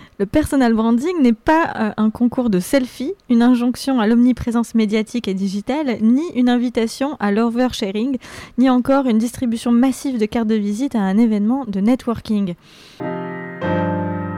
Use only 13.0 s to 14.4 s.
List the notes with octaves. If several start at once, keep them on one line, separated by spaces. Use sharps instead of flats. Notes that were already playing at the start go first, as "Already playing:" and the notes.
Already playing: C3 F3 D#4 F5
G2 F3 D#4 C5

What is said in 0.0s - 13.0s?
le personal branding n'est pas un concours de selfie, une injonction à l'omniprésence médiatique et digitale, ni une invitation à l'oversharing, ni encore une distribution massive de cartes de visite à un événement de networking.